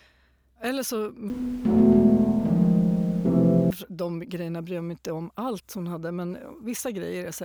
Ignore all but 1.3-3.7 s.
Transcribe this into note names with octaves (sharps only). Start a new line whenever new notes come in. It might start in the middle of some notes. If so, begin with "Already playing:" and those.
Already playing: B3
E2 B2 F#3 A3
G#3
A3
F#3
D#3 F3 G#3 C#4
C3 E3 F3 A3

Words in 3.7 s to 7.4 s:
de grejerna bryr jag mig inte om allt hon hade men vissa grejer är så